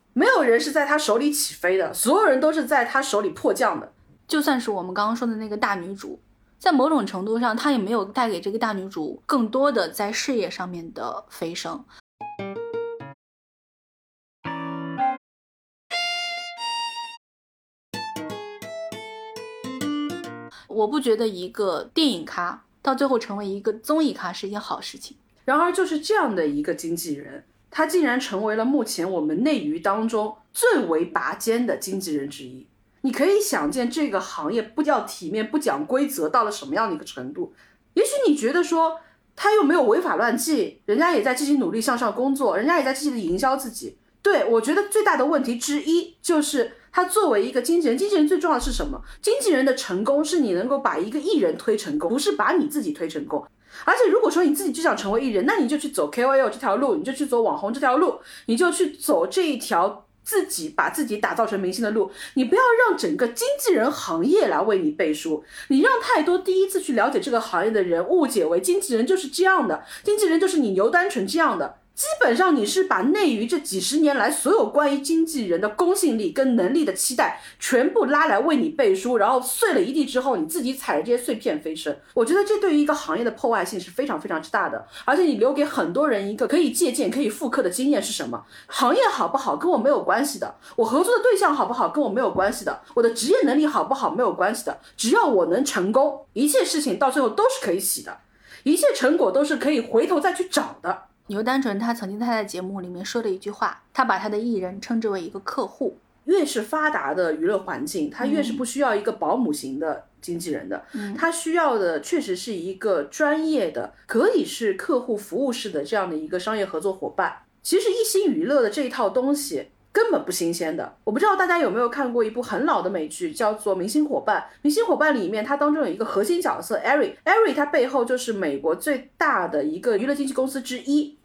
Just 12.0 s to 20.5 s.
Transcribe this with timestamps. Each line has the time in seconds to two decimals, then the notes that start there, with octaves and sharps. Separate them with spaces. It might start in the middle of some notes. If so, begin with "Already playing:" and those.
12.21 G#5
12.39 G3
12.56 A#4
12.73 A#4
13.00 C#3
14.45 E3 C#4 D5 A#5
14.98 B3 C#4 C5 G5
15.91 F5
16.58 A#5
17.94 A5
18.16 D#3
18.30 G#4
18.62 E5
18.92 A4
19.36 B4
19.64 C4
19.81 D4
20.10 F4
20.24 A#2